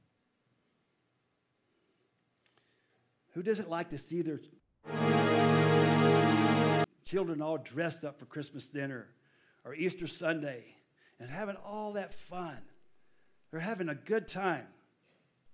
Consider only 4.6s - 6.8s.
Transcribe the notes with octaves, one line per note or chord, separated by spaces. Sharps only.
A2 D#3 A#3 G#4